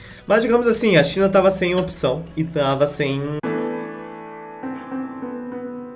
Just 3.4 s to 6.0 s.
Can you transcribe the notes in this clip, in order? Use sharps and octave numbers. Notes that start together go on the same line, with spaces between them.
E3 A3 B3 D4 A4
C4
C4
B3
B3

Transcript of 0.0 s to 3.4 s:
Mas digamos assim, a China estava sem opção e estava sem,